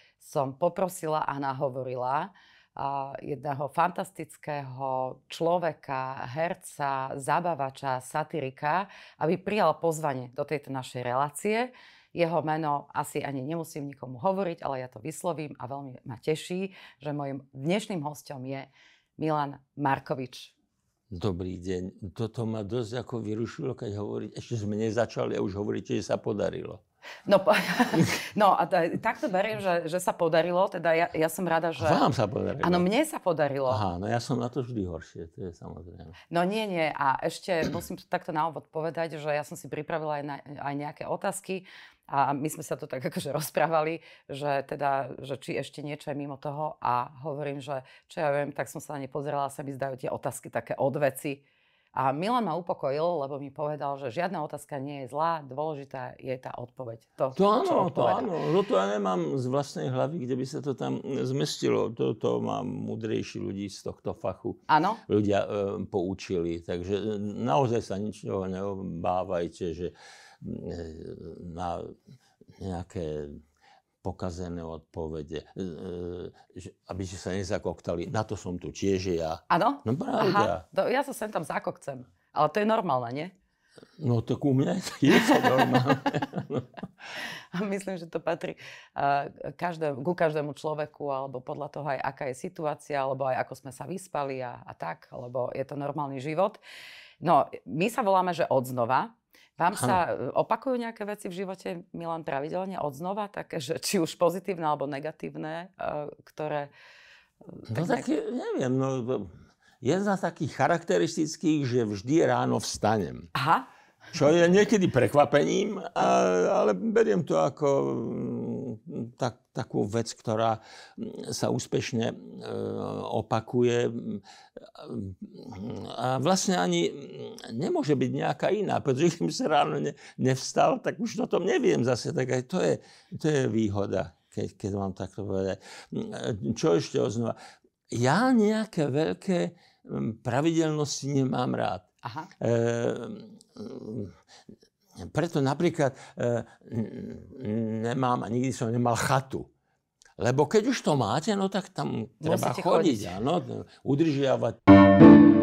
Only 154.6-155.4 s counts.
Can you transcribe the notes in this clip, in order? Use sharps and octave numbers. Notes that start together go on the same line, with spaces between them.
G2
E3 A3 D4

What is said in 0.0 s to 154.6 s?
som poprosila a nahovorila jedného fantastického človeka, herca, zabavača, satirika, aby prijal pozvanie do tejto našej relácie. Jeho meno asi ani nemusím nikomu hovoriť, ale ja to vyslovím a veľmi ma teší, že môjim dnešným hostom je Milan Markovič. Dobrý deň. Toto ma dosť ako vyrušilo, keď hovorí, ešte sme nezačali a už hovoríte, že sa podarilo. No, no a takto beriem, že, že sa podarilo, teda ja, ja som rada, že... Vám sa podarilo. Áno, mne sa podarilo. Aha, no ja som na to vždy horšie, to je samozrejme. No nie, nie, a ešte musím takto na úvod povedať, že ja som si pripravila aj, na, aj nejaké otázky a my sme sa to tak akože rozprávali, že teda, že či ešte niečo je mimo toho a hovorím, že čo ja viem, tak som sa na ne pozerala, sa mi zdajú tie otázky také odveci, a Milan ma upokojil, lebo mi povedal, že žiadna otázka nie je zlá, dôležitá je tá odpoveď. To, to áno, to áno. No to ja nemám z vlastnej hlavy, kde by sa to tam zmestilo. To, to mám mudrejší ľudí z tohto fachu. Áno. Ľudia e, poučili. Takže naozaj sa ničoho neobávajte, že na nejaké pokazené odpovede, e, e, aby ste sa nezakoktali. Na to som tu tiež ja. Áno? No pravda. Aha, ja sa sem tam zakokcem. Ale to je normálne, nie? No tak u mňa je to normálne. A myslím, že to patrí každé, ku každému človeku, alebo podľa toho aj aká je situácia, alebo aj ako sme sa vyspali a, a tak, alebo je to normálny život. No, my sa voláme, že odznova, vám sa ano. opakujú nejaké veci v živote, Milan, pravidelne od znova, také, že či už pozitívne alebo negatívne, e, ktoré... E, no tak, tak neviem, no, jedna z takých charakteristických, že vždy ráno vstanem. Aha. Čo je niekedy prekvapením, ale beriem to ako tak, takú vec, ktorá sa úspešne e, opakuje a vlastne ani nemôže byť nejaká iná, pretože keď sa ráno ne, nevstal, tak už o tom neviem zase, tak aj to je, to je výhoda, keď, keď mám takto povedať. Čo ešte oznova? Ja nejaké veľké pravidelnosti nemám rád. Aha. E, preto napríklad e, nemám a nikdy som nemal chatu. Lebo keď už to máte, no tak tam treba Musíte chodiť. chodiť. Áno, udržiavať